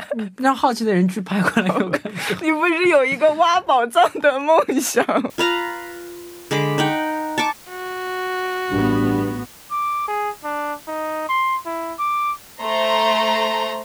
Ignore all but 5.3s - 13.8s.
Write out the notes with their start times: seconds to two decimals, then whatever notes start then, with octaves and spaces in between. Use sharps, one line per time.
5.38 F4 B4 F5 A#5
6.51 D3 G#3 B5 D6
6.78 D#4 F#5 G5
7.38 A5 C#6 D6
7.70 F#4
8.72 A1 G2 B3
9.71 D6
10.08 G#4
10.44 D4
10.88 D#4
11.29 C6
11.66 E4
11.99 D6
12.62 A3 C5 A#5 C6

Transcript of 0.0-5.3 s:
让好奇的人去拍过来给我看。你不是有一个挖宝藏的梦想